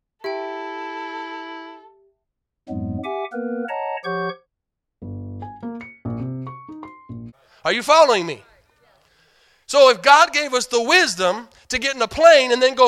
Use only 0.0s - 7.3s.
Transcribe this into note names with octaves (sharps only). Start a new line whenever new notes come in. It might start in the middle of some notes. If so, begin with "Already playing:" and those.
E4 G4 A4 E5 G5
F2 G#2 F#3 G#3 B3
G4 E5 F#5 G#5 D6
A#3 B3 A#4 B4
C#5 D#5 F#5 A5 A#5
F3 G4 C#5 F#5 C#6 G6
G1
G#5
A#3
C#7
A#1
C3
C#6
D#4
C6
A#1